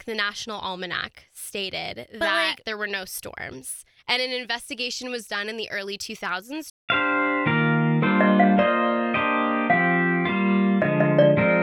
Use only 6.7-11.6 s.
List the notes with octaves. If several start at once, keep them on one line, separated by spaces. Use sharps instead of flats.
D4 G4 C5 F5
D#3 A#3 F4 A#4 F5
G3 A#3 D4 F4 A#4 C5
D#5
F5
A#3 F4 C5 D5 D#5
A#3 D4 G4 C5 D#5
F3 C4 G4 F5
G3 A#3 F4
D3 F3 G#3 D#5
D#5
D5
F3 G#3 C4 F4 A#4